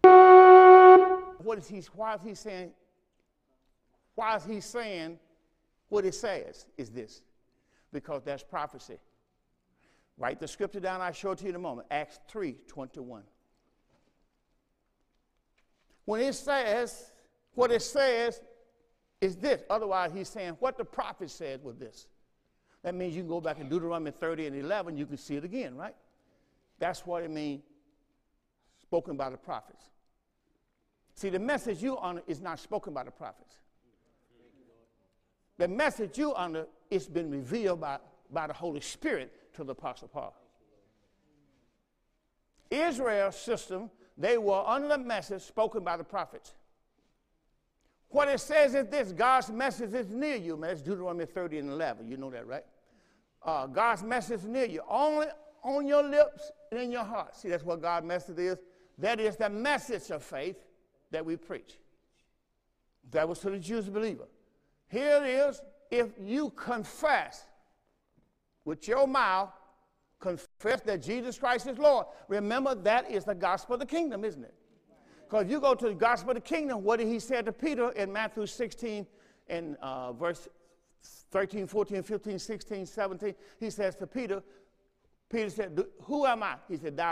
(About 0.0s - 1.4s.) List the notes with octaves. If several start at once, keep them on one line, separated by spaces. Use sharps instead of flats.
F#4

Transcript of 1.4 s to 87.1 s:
what is he, why is he saying, why is he saying what it says is this? Because that's prophecy. Write the scripture down, I'll show it to you in a moment. Acts 3 21. When it says, what it says is this. Otherwise, he's saying what the prophet said was this. That means you can go back in Deuteronomy 30 and 11, you can see it again, right? That's what it means spoken by the prophets. See, the message you honor is not spoken by the prophets. The message you under is been revealed by, by the Holy Spirit to the Apostle Paul. Israel's system, they were under the message spoken by the prophets. What it says is this God's message is near you. Man, that's Deuteronomy 30 and 11. You know that, right? Uh, God's message is near you. Only on your lips and in your heart. See, that's what God's message is. That is the message of faith that we preach. That was to the Jews believer. Here it is if you confess with your mouth, confess that Jesus Christ is Lord. Remember, that is the gospel of the kingdom, isn't it? Because if you go to the gospel of the kingdom, what did he say to Peter in Matthew 16 and uh, verse 13, 14, 15, 16, 17? He says to Peter, Peter said, Who am I? He said, Thou